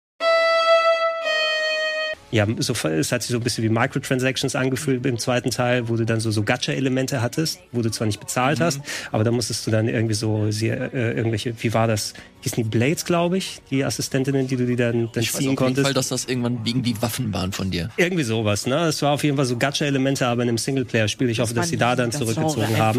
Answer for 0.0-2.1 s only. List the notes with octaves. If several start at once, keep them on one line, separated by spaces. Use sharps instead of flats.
E5
D#5